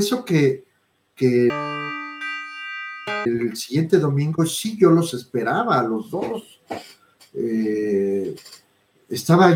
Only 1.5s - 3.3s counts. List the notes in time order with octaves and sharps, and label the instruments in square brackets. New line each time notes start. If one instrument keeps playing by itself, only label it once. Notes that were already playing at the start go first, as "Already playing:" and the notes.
Already playing: [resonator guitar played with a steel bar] D3 [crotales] D#6 G6 B6 D7 F7
[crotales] D#6 G6 B6 D7 F7
[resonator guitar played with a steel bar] G#3 [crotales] D#6 G6 B6 D7 F7